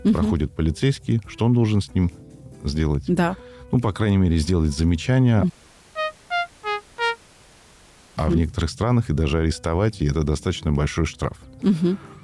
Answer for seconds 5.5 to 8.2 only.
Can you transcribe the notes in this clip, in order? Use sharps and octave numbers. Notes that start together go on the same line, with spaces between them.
D#5
F5
G#4
A#4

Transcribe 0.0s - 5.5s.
Угу. Проходит полицейский. Что он должен с ним сделать? Да. Ну, по крайней мере, сделать замечание, угу.